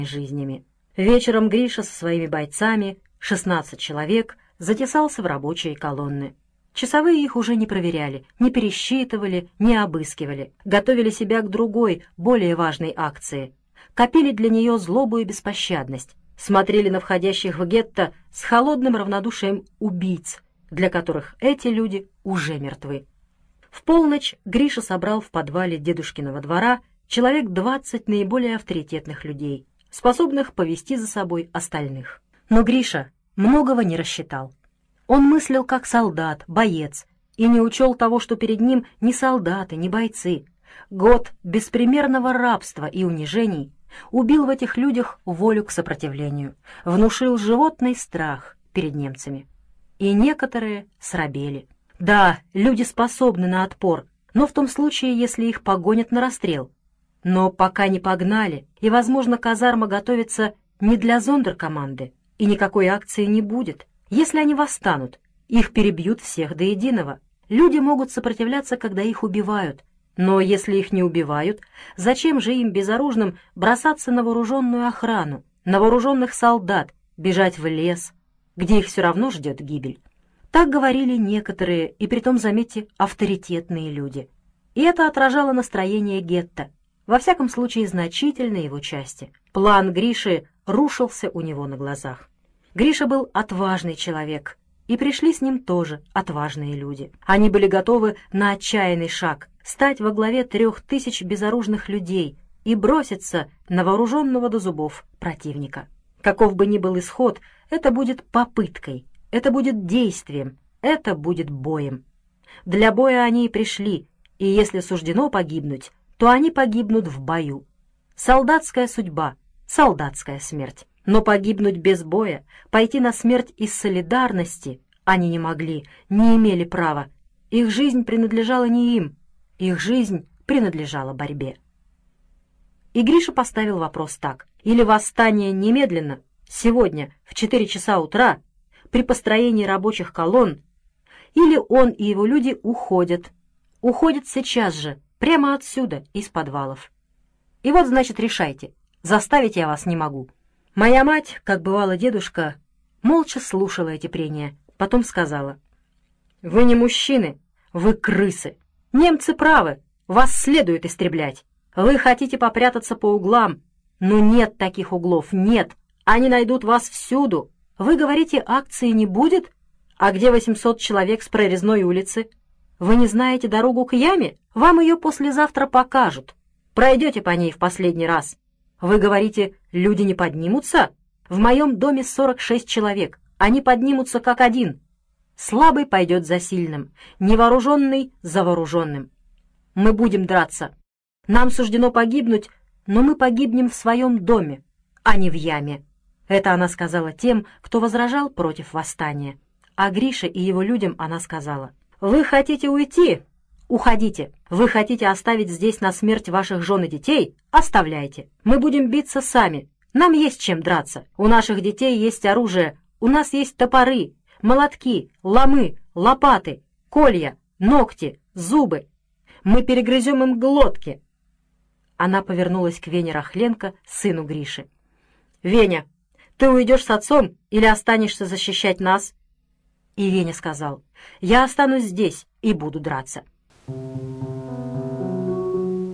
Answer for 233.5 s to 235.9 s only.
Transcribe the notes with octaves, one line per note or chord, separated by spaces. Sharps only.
C3
C3
C3
B3
C3
F#3
F#4
F#3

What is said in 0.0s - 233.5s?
жизнями. Вечером Гриша со своими бойцами, 16 человек, затесался в рабочие колонны. Часовые их уже не проверяли, не пересчитывали, не обыскивали, готовили себя к другой, более важной акции копили для нее злобу и беспощадность, смотрели на входящих в гетто с холодным равнодушием убийц, для которых эти люди уже мертвы. В полночь Гриша собрал в подвале дедушкиного двора человек двадцать наиболее авторитетных людей, способных повести за собой остальных. Но Гриша многого не рассчитал. Он мыслил как солдат, боец, и не учел того, что перед ним не солдаты, не бойцы. Год беспримерного рабства и унижений убил в этих людях волю к сопротивлению, внушил животный страх перед немцами. И некоторые срабели. Да, люди способны на отпор, но в том случае, если их погонят на расстрел. Но пока не погнали, и, возможно, казарма готовится не для зондеркоманды, и никакой акции не будет. Если они восстанут, их перебьют всех до единого. Люди могут сопротивляться, когда их убивают, но если их не убивают, зачем же им безоружным бросаться на вооруженную охрану, на вооруженных солдат, бежать в лес, где их все равно ждет гибель? Так говорили некоторые, и притом, заметьте, авторитетные люди. И это отражало настроение гетто. во всяком случае значительной его части. План Гриши рушился у него на глазах. Гриша был отважный человек, и пришли с ним тоже отважные люди. Они были готовы на отчаянный шаг, стать во главе трех тысяч безоружных людей и броситься на вооруженного до зубов противника. Каков бы ни был исход, это будет попыткой, это будет действием, это будет боем. Для боя они и пришли, и если суждено погибнуть, то они погибнут в бою. Солдатская судьба, солдатская смерть. Но погибнуть без боя, пойти на смерть из солидарности они не могли, не имели права. Их жизнь принадлежала не им, их жизнь принадлежала борьбе. И Гриша поставил вопрос так. Или восстание немедленно, сегодня, в 4 часа утра, при построении рабочих колонн, или он и его люди уходят. Уходят сейчас же, прямо отсюда, из подвалов. И вот, значит, решайте. Заставить я вас не могу. Моя мать, как бывала дедушка, молча слушала эти прения, потом сказала. «Вы не мужчины, вы крысы. Немцы правы, вас следует истреблять. Вы хотите попрятаться по углам, но нет таких углов, нет. Они найдут вас всюду. Вы говорите, акции не будет? А где 800 человек с прорезной улицы? Вы не знаете дорогу к яме? Вам ее послезавтра покажут. Пройдете по ней в последний раз. Вы говорите, люди не поднимутся? В моем доме 46 человек. Они поднимутся как один. Слабый пойдет за сильным, невооруженный— за вооруженным. Мы будем драться. Нам суждено погибнуть, но мы погибнем в своем доме, а не в яме. Это она сказала тем, кто возражал против восстания. А Грише и его людям она сказала, «Вы хотите уйти? Уходите. Вы хотите оставить здесь на смерть ваших жен и детей? Оставляйте. Мы будем биться сами. Нам есть чем драться. У наших детей есть оружие. У нас есть топоры, молотки, ломы, лопаты, колья, ногти, зубы. Мы перегрызем им глотки. Она повернулась к Вене Рахленко, сыну Гриши. «Веня, ты уйдешь с отцом или останешься защищать нас?» И Веня сказал, «Я останусь здесь и буду драться».